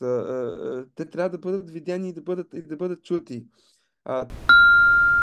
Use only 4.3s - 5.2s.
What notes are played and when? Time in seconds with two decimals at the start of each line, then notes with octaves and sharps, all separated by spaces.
4.49 F6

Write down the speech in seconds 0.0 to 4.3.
А, а, те трябва да бъдат видени и да бъдат, и да бъдат чути. А,